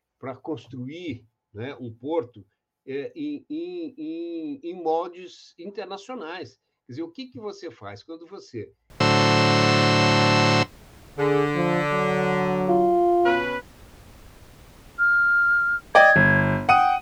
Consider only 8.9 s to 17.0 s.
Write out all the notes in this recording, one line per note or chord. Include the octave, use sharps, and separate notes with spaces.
A2 D3 F#3 C5 E6
D3 G#4
F3
F#3
F4
B2 C#4 B4
F6
D5 D#5 G5 G#6
G1
F#5 G5 D#6 D#7